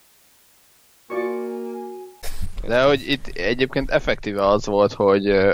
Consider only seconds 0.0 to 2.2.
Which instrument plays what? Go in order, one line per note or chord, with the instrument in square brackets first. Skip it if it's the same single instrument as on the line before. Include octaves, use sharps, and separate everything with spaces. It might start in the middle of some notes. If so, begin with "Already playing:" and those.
[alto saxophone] A#3 [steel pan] F4 D5 C#6 [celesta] F#4 [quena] G#5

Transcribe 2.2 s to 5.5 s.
De hogy itt egyébként effektíve az volt, hogy,